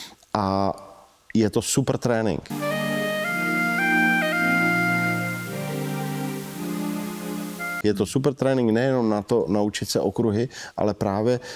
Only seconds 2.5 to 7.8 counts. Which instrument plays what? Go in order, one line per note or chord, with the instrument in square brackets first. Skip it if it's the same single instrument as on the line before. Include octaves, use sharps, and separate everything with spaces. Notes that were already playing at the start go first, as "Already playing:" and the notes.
Already playing: [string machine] D3 G3 A#3 D4 G#4
[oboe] D5
D#5
[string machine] F3 A#3 D#4 [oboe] F5
[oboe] G5
D#5
[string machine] A#2 F3 C4 D#4 [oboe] F5
[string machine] D3 G3 C4 G4 A#4
F3 G#3 D4 G#4
[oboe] F5